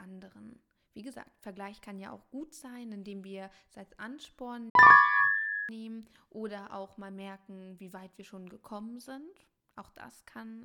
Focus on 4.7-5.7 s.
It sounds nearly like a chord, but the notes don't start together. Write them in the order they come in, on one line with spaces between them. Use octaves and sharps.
B5 A6 D6 C#6 G#6